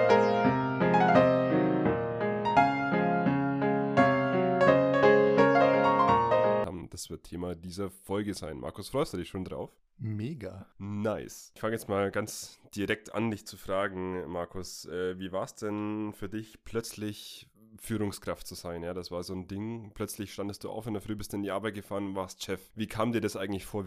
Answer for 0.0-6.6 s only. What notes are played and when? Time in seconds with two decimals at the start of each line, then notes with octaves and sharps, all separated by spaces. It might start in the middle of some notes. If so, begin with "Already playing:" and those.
Already playing: A#2 C5 D#5 F5
0.09 G#3 A#4
0.44 C3
0.80 F3 G#3
0.94 G#5
1.00 F#5
1.08 F5
1.15 C3 C5 D#5
1.50 D#3 F#3
1.85 A#2
2.21 G#3
2.45 A#5
2.56 C#3 F5 G#5
2.92 F3 G#3
3.26 C#3
3.62 G#3
3.97 C3 C#5 F5
4.33 F#3
4.61 C#5
4.67 C#3 C5 D#5
4.94 C#5
5.03 G#3 G#4 C5
5.37 C#3 A#4 C#5
5.55 F5
5.60 C5 D#5
5.73 G#3
5.84 A#5 C#6
5.99 C6
6.08 A#2 A#5 C#6
6.31 C5 D#5
6.44 G#3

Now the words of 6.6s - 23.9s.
haben. Das wird Thema dieser Folge sein. Markus, freust du dich schon drauf? Mega. Nice. Ich fange jetzt mal ganz direkt an, dich zu fragen, Markus. Äh, wie war es denn für dich plötzlich Führungskraft zu sein. Ja, das war so ein Ding. Plötzlich standest du auf in der Früh, bist in die Arbeit gefahren und warst Chef. Wie kam dir das eigentlich vor?